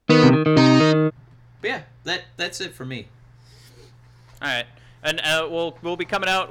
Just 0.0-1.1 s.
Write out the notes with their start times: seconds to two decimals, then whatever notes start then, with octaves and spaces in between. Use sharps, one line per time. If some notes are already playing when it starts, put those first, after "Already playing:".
0.10 D#3 B3
0.23 C3
0.33 D#3
0.46 D#3
0.57 C3 D#4
0.80 D#3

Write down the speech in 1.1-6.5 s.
but yeah, that that's it for me. All right, and uh, we'll we'll be coming out